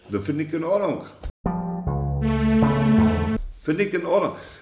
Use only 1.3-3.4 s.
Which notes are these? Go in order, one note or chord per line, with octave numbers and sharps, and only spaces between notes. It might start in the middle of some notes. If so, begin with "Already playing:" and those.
F3 G3
C#2
A3
C#3 A#3 B3
E2 G#2 D3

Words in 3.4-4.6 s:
Finde ich in Ordnung.